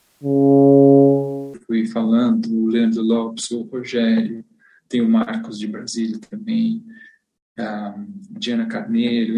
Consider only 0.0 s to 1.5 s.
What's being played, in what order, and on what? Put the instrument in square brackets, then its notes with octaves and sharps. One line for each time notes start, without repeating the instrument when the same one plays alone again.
[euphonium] C#3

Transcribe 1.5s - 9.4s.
fui falando, o Leandro Lopes, o Rogério, tem o Marcos de Brasília também, uh, Diana Carneiro,